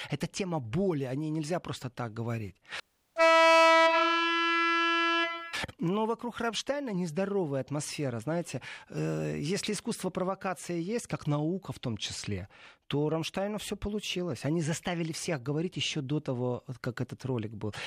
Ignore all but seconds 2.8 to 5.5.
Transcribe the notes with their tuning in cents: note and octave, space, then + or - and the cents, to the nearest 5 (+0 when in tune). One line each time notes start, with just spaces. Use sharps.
E4 -15
E4 +30